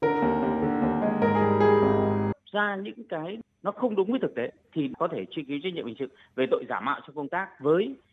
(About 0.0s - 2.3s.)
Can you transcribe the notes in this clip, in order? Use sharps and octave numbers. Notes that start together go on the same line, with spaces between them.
D3 A#4
D#2
D#2
D3
D#2
G#3
G#2 A#4
G#4
G3
G3 G#4
G#1
G#2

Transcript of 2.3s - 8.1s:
ra những cái nó không đúng với thực tế thì có thể truy cứu trách nhiệm hình sự về tội giả mạo trong công tác với